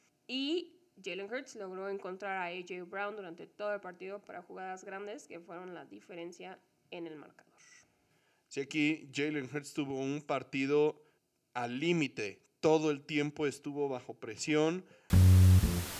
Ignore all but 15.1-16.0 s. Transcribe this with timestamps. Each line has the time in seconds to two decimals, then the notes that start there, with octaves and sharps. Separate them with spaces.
15.13 F#2
15.63 F2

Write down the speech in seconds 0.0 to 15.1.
Y Jalen Hurts logró encontrar a AJ Brown durante todo el partido para jugadas grandes que fueron la diferencia en el marcador. Sí, aquí Jalen Hurts tuvo un partido al límite, todo el tiempo estuvo bajo presión,